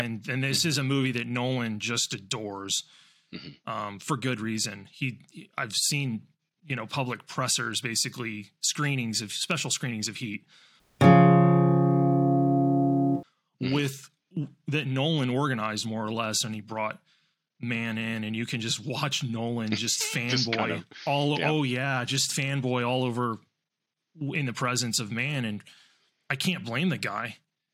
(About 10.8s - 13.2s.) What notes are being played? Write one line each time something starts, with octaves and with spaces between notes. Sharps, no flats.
C#3 F3